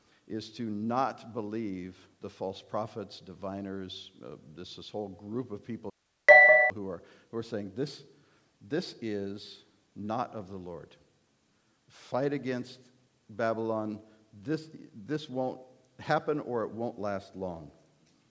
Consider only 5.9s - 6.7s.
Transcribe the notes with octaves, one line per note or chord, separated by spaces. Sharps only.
D5 D#5 F#5 B6
D#5